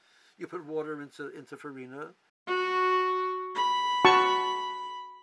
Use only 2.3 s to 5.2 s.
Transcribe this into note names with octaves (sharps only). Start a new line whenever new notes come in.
F#4
B5
F#4 A5 C#6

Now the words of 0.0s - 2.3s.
You put water into into farina,